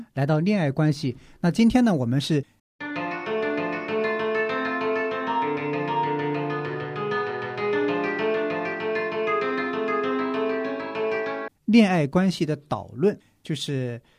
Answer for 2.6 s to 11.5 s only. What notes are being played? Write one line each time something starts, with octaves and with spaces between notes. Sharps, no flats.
D4
F3
F#4
A3
D4
F3
F#4
A3
F4
A3
A4
C4
F4
A3
A4
C4
A#3
D3
D3
F3
A#3
D3
D3
F3
B3
B2
B2
G#3
B3
B2
B2
G#3
D4
F3
G4
A3
D4
F3
G4
A3
F4
A3
G#4
C4
F4
A3
G#4
C4
E4
A3
G4
C#4
E4
A3
G4
C#4